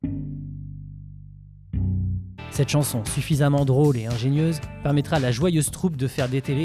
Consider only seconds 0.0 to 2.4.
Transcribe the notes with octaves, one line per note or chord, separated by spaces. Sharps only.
G1 C#4
B1 F#2